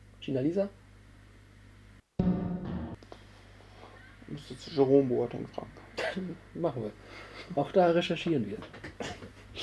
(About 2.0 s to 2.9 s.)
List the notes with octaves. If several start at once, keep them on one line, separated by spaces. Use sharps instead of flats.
F3 D4
D#2 A2 D#3